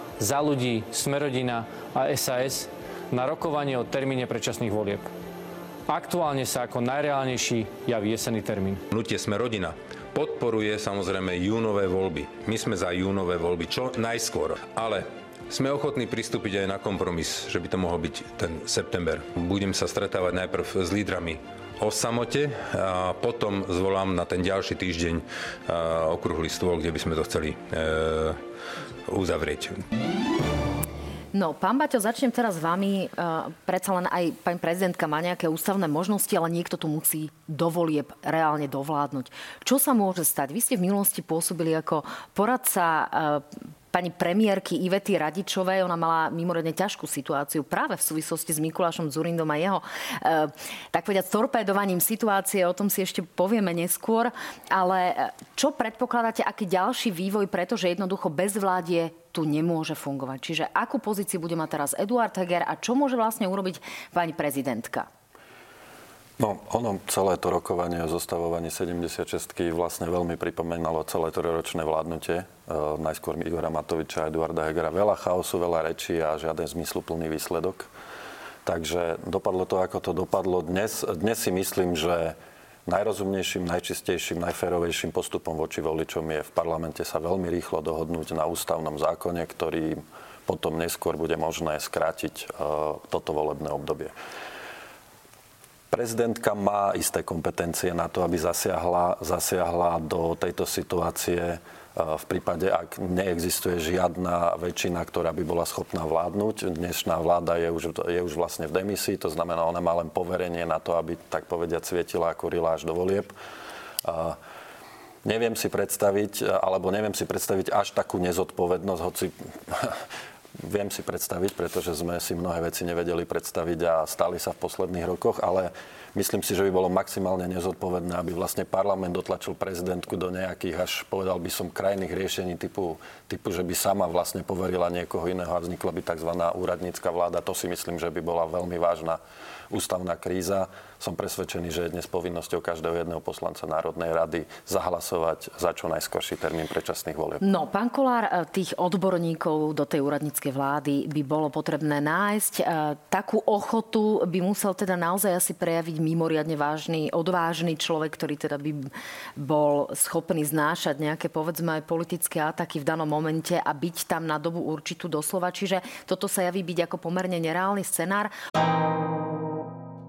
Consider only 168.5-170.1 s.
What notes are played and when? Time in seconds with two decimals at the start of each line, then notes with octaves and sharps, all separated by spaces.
168.54 A#2 D#3 E3 C4 D#5 G5 A#5